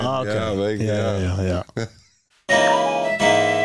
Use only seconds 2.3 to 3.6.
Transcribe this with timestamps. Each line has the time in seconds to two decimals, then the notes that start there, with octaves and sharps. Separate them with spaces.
2.49 C#2 C#3 E3 A#3 D#4 A#6
2.60 A#6
2.68 A#5
2.73 B5
2.85 G#5
3.03 E5
3.19 G#2 E3 A#3 D#4 E5